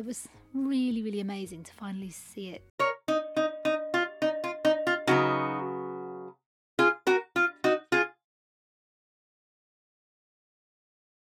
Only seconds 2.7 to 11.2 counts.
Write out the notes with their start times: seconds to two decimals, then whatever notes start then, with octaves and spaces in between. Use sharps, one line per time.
2.79 A#4 C#5
3.08 D#4
3.37 D#4
3.65 D#4
3.94 F4
4.22 D#4
4.44 F4
4.65 D#4
4.87 F4
5.07 C#3 F#3 B3 D#4 F#4
6.79 F4 G#4
7.07 F#4 A#4
7.36 F4
7.64 D#4 F#4
7.92 F4 G#4